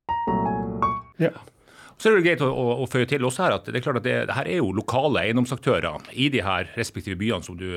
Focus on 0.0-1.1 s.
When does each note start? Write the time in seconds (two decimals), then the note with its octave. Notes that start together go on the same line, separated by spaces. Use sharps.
0.09 A#5
0.27 C2 A#2 F#3 A3 A#5
0.45 G#5
0.82 C#6